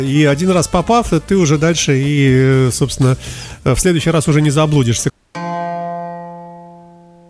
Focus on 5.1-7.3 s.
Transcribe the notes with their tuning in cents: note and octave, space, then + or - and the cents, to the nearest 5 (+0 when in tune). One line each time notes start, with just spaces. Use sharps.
F3 -25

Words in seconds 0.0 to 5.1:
И один раз попав, ты уже дальше и, собственно, в следующий раз уже не заблудишься.